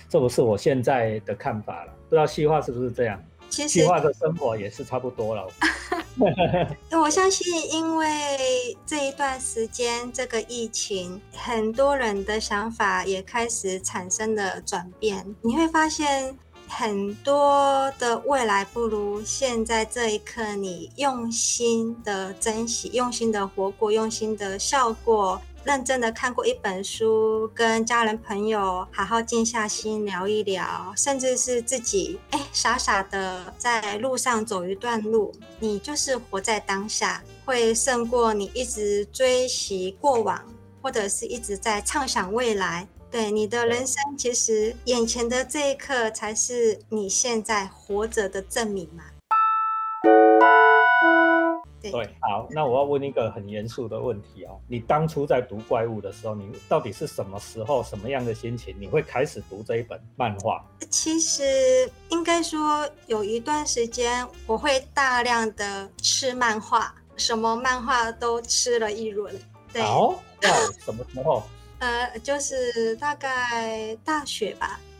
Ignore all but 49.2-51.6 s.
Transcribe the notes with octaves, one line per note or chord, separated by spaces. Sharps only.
A5 E6
E4 A4 C#5 F#5
A4 F5 F#5 B5
E4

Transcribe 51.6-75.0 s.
对，好，那我要问一个很严肃的问题哦。你当初在读怪物的时候，你到底是什么时候、什么样的心情，你会开始读这一本漫画？其实应该说，有一段时间我会大量的吃漫画，什么漫画都吃了一轮。对，哦，什么时候？呃，就是大概大学吧。